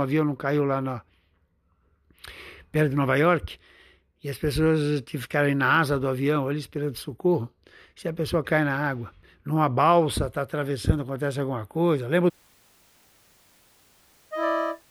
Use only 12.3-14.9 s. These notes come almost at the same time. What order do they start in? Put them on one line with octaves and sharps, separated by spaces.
D#5 E4 D5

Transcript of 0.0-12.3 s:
avião não caiu lá na, perto de Nova York, e as pessoas ficarem na asa do avião ali esperando socorro, se a pessoa cai na água, numa balsa, está atravessando, acontece alguma coisa. Lembra